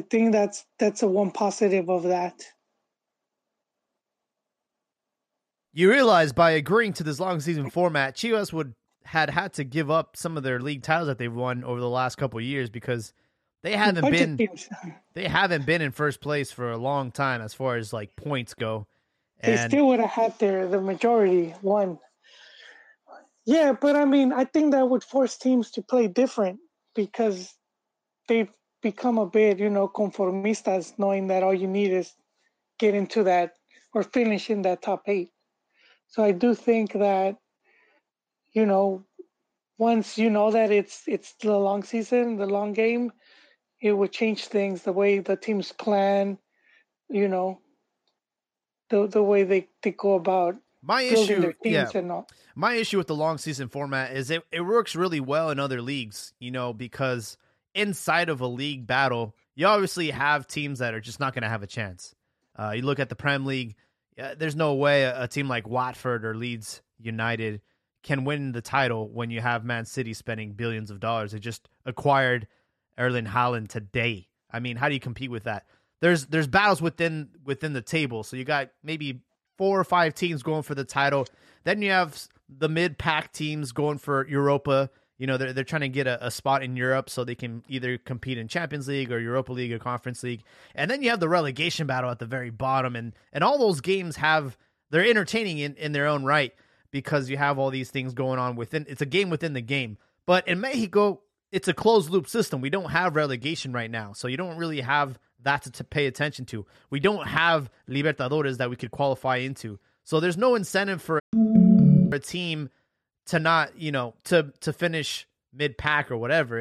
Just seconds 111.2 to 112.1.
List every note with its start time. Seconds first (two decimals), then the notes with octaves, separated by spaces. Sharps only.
111.33 A3
111.55 F#3
111.79 D3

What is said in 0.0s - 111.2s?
think that's that's a one positive of that. You realize by agreeing to this long season format, Chivas would had had to give up some of their league titles that they've won over the last couple of years because they haven't been they haven't been in first place for a long time as far as like points go. They And still would have had their the majority one. Yeah, but I mean, I think that would force teams to play different because they've become a bit, you know, conformistas, knowing that all you need is get into that or finish in that top eight. So I do think that, you know, once you know that it's it's the long season, the long game, it would change things the way the teams plan, you know, the the way they, they go about my issue, their teams yeah, and all. my issue with the long season format is it, it works really well in other leagues, you know, because inside of a league battle, you obviously have teams that are just not going to have a chance. Uh, you look at the Prem League, uh, there's no way a, a team like Watford or Leeds United can win the title when you have Man City spending billions of dollars. They just acquired Erling Haaland today. I mean, how do you compete with that? there's there's battles within within the table. So you got maybe four or five teams going for the title. Then you have the mid pack teams going for Europa. You know, they're they're trying to get a, a, spot in Europe so they can either compete in Champions League or Europa League or Conference League. And then you have the relegation battle at the very bottom, and and all those games have they're entertaining in, in their own right because you have all these things going on within. It's a game within the game. But in Mexico, it's a closed loop system. We don't have relegation right now, so you don't really have that to, to pay attention to. We don't have Libertadores that we could qualify into. So there's no incentive for